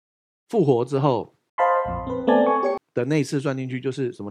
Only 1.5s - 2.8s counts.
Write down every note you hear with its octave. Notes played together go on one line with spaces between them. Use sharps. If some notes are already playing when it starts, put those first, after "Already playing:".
C5 D#5 F5 A5 B5 C6
A#1 F2
C4 B4
A3 B3 C4 D5 G#5 A5
G#5 C#6
G4 C#5 C#7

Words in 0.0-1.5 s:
复活之后